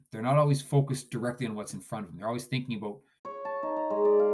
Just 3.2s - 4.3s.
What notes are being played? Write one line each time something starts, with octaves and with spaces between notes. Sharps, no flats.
C#5
A5
D#4
A#5
G#3
D5
F5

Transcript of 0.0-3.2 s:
They're not always focused directly on what's in front of them. They're always thinking about